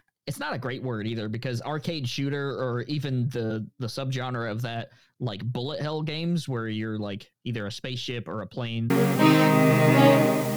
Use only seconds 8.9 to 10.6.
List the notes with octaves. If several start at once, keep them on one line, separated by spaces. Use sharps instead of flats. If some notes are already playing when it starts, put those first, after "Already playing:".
Already playing: C#3 F#3 A#3
C3 D#3 G#3 C4 D#4
C#4